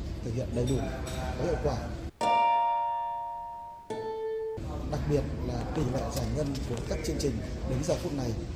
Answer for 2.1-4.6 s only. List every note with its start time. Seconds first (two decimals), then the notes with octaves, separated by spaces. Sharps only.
2.21 D5 F5 A#5
3.90 A4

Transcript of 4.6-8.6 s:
Đặc biệt là tỷ lệ giải ngân của các chương trình đến giờ phút này